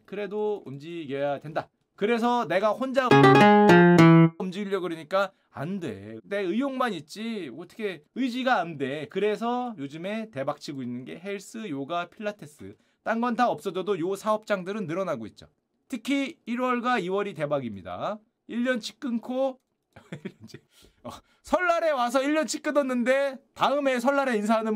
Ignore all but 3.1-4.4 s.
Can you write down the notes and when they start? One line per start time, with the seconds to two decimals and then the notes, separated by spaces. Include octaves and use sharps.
3.11 C#3 G#4
3.23 G4
3.35 G#4
3.41 G#3
3.69 F3
3.98 E3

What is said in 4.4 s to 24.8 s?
움직이려고 그러니까 안 돼. 내 의욕만 있지 어떻게 의지가 안 돼. 그래서 요즘에 대박치고 있는 게 헬스, 요가, 필라테스. 딴건다 없어져도 요 사업장들은 늘어나고 있죠. 특히 1월과 2월이 대박입니다. 1년치 끊고 어, 설날에 와서 1년치 끊었는데 다음에 설날에 인사하는